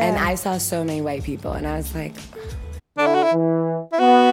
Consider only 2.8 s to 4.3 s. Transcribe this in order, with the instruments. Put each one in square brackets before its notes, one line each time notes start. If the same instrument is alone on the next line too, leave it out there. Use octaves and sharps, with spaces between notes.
[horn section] D3 [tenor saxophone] D4
[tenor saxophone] E4
F#4
E4
[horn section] E3
[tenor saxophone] E4
[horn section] B3 [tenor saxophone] F#4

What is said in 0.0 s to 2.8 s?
And I saw so many white people, and I was like,